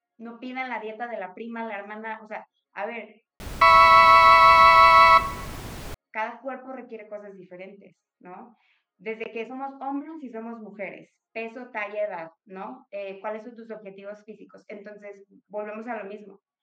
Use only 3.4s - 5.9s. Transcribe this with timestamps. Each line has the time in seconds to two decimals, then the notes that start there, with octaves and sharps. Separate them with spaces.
3.61 E5 B5 C#6